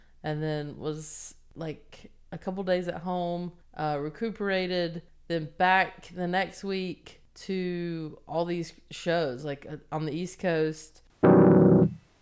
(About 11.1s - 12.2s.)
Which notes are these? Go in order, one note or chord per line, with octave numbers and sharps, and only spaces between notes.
F#2 B2 D#3 E3 F#3 G3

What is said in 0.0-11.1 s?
and then was like a couple days at home, uh, recuperated, then back the next week to all these shows like uh, on the East Coast.